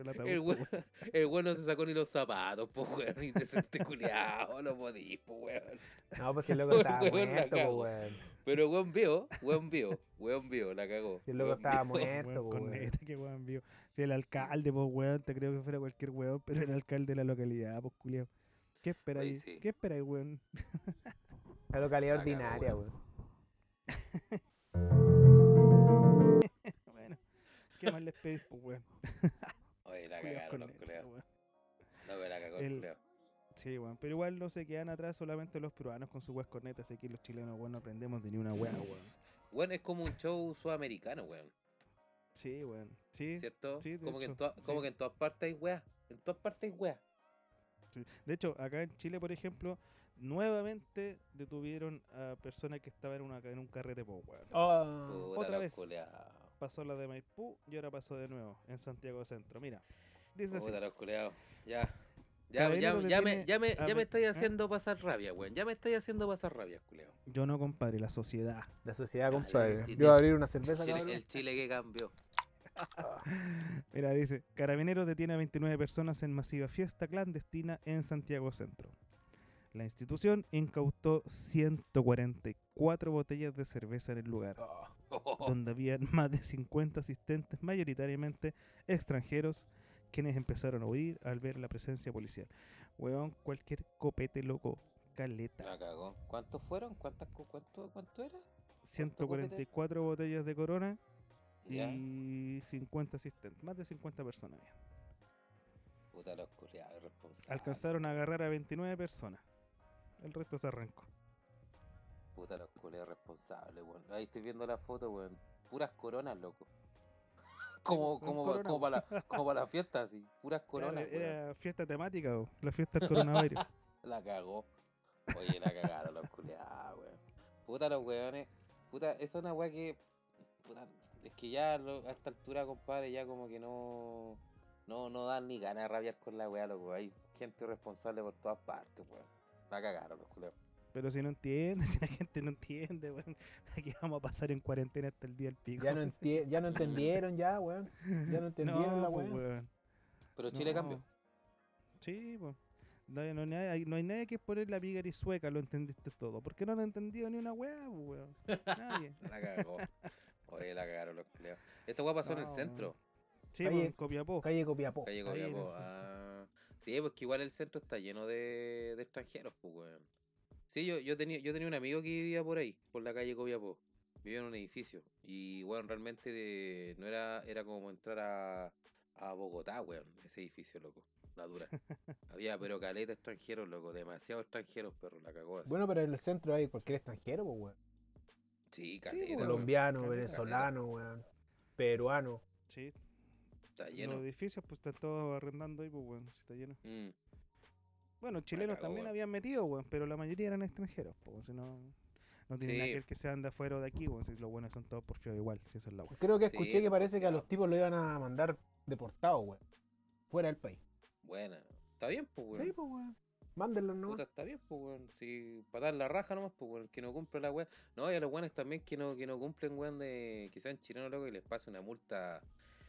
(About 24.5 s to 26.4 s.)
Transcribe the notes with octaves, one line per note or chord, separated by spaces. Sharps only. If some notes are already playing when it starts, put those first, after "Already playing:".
F2
C3 E3 A3
F2
C3 E3 A3
F3
A#3 E4 G4
F3
A#3 E4 G4
D3
A3 C4 G4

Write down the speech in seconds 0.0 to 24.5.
el ataúd. El po, weón, el weón no se sacó ni los zapatos, pues weón, ni te sentiste culiado, no podís, pues weón. No, pues si el loco estaba Weón, la muerto, pues, weón. Pero weón vio, weón vio, weón vio, la cagó. Si el loco estaba vio. muerto, Weón, pues, con que weón vio. Si el alcalde, pues weón, te creo que fuera cualquier weón, pero el alcalde de la localidad, pues culiao. ¿Qué esperáis? Sí. ¿Qué esperáis, weón? La localidad La ordinaria, weón. weón.